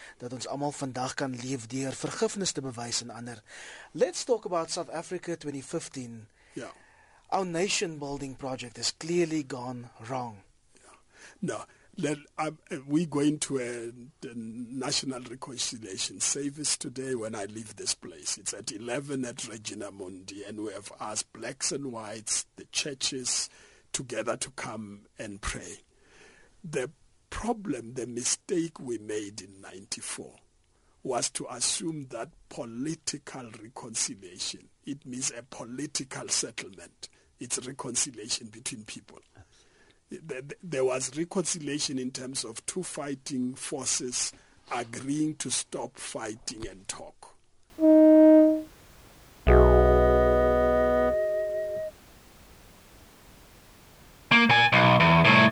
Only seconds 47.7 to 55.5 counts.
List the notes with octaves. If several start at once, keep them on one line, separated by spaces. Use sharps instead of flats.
D#4
B1 B3 F#4 G#4 D#5 E5
A#3
A#2 G#5
B1
E2
C2 A2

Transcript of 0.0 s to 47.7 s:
dat ons almal vandag kan leef deur vergifnis te bewys aan ander. Let's talk about South Africa 2015. Ja. Our nation building project has clearly gone wrong. Ja. No, Let, um, we're going to a, a, national reconciliation service today when I leave this place. It's at 11 at Regina Mundi, and we have asked blacks and whites, the churches, together to come and pray. The problem, the mistake we made in 94 was to assume that political reconciliation, it means a political settlement. It's reconciliation between people there was reconciliation in terms of two fighting forces agreeing to stop fighting and talk